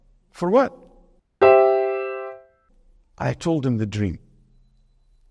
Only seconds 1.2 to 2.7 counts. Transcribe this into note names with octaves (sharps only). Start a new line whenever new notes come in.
G4 C5 E5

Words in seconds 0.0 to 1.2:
For what?